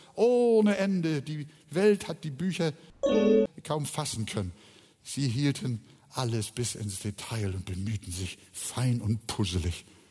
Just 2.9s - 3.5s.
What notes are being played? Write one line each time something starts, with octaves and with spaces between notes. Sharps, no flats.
G#3 B3 D4 A4 C#5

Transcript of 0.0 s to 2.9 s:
Ohne Ende. Die Welt hat die Bücher